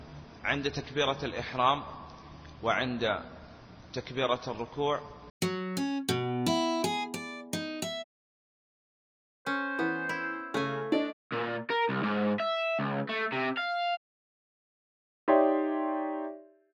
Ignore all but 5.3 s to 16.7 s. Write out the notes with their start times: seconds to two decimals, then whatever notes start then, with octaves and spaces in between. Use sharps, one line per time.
5.42 F#3
5.77 C#4
6.09 B2
6.46 E4
6.84 G#4
7.14 D5
7.53 D#4
7.82 E5
9.46 C#4 C5
9.79 E3 B3
10.09 E4
10.54 C#3 A3 G#5
10.92 D4 D5 D#5
11.32 A#2
11.70 A#4
11.89 C2
12.03 G#2
12.40 E5
12.79 C#2
13.09 A3
13.32 C3
13.57 F5
15.28 D#4 G4 C#5 D5 E5 C6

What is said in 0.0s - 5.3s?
عند تكبيرة الإحرام وعند تكبيرة الركوع